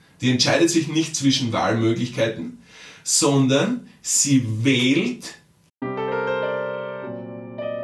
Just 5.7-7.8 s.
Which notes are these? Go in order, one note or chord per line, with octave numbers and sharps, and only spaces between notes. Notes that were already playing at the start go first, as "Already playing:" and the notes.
C3 G3 C4 G4
A4
C5
A#4
C5
D5
A#2 F#3 C4
D5
D#5